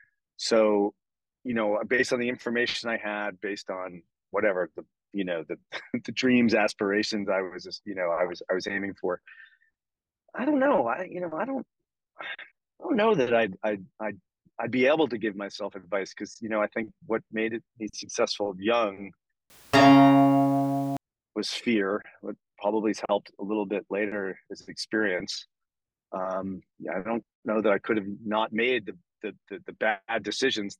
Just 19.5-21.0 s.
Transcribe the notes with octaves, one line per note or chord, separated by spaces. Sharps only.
C#3 F5 A#5